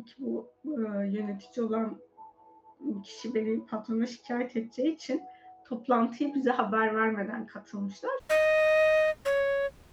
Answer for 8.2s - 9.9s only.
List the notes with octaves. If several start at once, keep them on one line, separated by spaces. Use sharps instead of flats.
D#5
C#5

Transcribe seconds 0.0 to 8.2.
ki bu e, yönetici olan kişi beni patrona şikayet edeceği için toplantıyı bize haber vermeden katılmışlar.